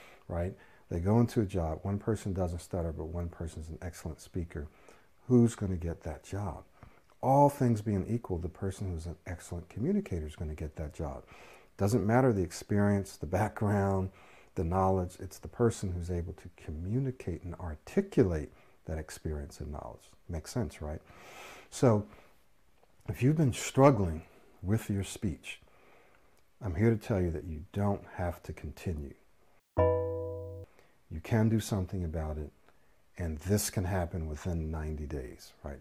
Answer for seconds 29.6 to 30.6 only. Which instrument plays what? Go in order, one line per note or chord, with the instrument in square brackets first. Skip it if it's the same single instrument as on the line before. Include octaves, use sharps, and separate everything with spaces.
[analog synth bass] F#2 [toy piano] E4 B4 D#5 G#5 B5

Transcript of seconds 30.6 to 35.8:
You can do something about it and this can happen within 90 days, right?